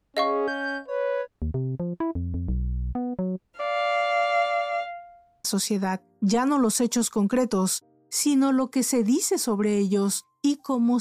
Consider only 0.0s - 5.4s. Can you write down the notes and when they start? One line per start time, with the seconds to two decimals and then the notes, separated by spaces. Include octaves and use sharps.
0.17 C#4 G#4 D#5 F5 C#6
0.48 G6
0.88 B4 C#5
1.42 D#2
1.54 C3
1.80 F3
2.00 E4
2.15 F2
2.34 F2
2.48 B1
2.95 B3
3.19 F#3
3.60 D5 F5